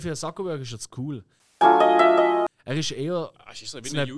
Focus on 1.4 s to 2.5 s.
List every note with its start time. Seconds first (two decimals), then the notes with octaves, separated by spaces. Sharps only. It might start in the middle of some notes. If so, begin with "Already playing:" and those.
1.61 F#3 A3 D4 F4 G#5
1.80 D#5
1.99 E5
2.17 D#5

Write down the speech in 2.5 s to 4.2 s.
Er ist eher Ah, ist so so ein.